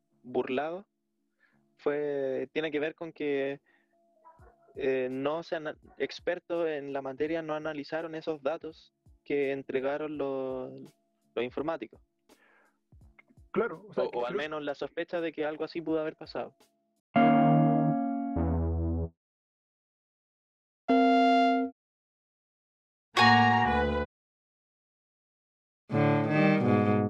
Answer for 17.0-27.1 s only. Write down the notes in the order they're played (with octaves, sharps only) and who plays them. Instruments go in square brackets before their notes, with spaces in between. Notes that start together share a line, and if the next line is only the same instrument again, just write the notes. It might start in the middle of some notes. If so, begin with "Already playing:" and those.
[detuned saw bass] D#3 [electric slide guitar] A#3 C#4 F5
[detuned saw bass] E2
[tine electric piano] C4 A#4 [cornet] F5
[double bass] A2 [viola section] A#3 A#5 [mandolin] F#4 G#5
[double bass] D2 [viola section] B4
[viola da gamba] A2 D3
D#3 G3
G#2 B2